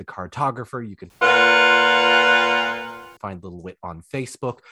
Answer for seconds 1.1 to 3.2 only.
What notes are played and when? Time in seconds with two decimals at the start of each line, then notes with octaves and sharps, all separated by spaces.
1.21 A#2 F4 B4 F#5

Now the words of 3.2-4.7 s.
find Little Wit on Facebook.